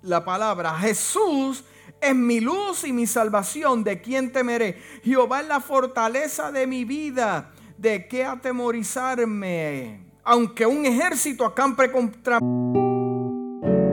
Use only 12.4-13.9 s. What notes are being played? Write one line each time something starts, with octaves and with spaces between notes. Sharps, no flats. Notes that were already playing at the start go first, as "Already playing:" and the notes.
Already playing: B2
G4
E2 C#3 F#3 A3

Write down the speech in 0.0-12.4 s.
la palabra, Jesús es mi luz y mi salvación, ¿de quién temeré? Jehová es la fortaleza de mi vida, ¿de qué atemorizarme? Aunque un ejército acampe contra